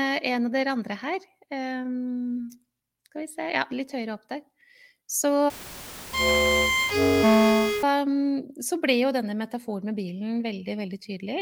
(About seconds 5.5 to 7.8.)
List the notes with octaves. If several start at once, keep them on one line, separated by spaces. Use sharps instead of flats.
D2 C6
F#2 G#4
A3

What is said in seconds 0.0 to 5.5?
en av dere andre her um, Skal vi se Ja, litt høyere opp der. Så,